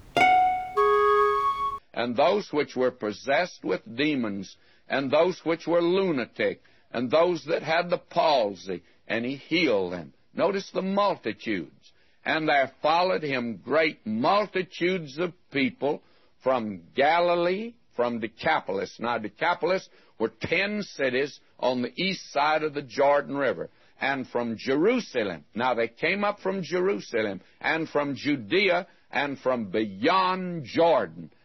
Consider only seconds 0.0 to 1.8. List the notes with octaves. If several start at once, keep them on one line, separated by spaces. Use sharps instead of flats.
F5 F#5
G#4 C#6